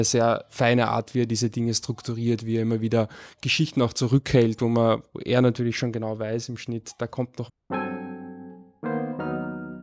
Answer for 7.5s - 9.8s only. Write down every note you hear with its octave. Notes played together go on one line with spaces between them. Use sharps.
G2 F#3 C4 A4 G5 G#5
D#3 A#3 B3 C5
D#2 F#3 B3 D#4 F6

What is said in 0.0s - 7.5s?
sehr feine Art, wie er diese Dinge strukturiert, wie er immer wieder Geschichten auch zurückhält, wo man, wo er natürlich schon genau weiß im Schnitt, da kommt noch